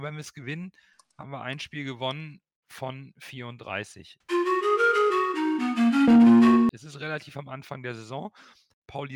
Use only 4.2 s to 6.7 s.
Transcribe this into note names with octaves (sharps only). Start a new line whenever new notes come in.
F4
F#4
G#4
A#4
G#4
F#4
D#4
B3
A#3
C#4
A#3 D#4
D#4
F4
F#4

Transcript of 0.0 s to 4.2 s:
wenn wir es gewinnen, haben wir ein Spiel gewonnen von 34.